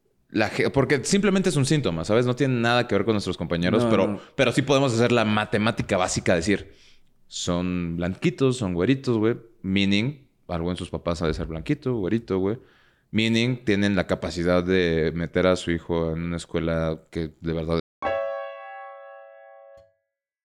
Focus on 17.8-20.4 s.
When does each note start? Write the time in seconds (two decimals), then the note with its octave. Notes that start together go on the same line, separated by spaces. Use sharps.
18.02 C#5 E5 G5 C#6